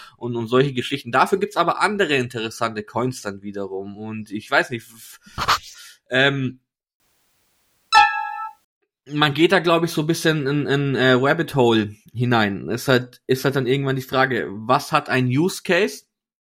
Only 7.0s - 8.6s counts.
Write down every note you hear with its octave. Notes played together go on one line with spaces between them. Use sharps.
G#5 A5 E6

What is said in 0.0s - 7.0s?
und, und solche Geschichten. Dafür gibt's aber andere interessante Coins dann wiederum. Und ich weiß nicht, ähm,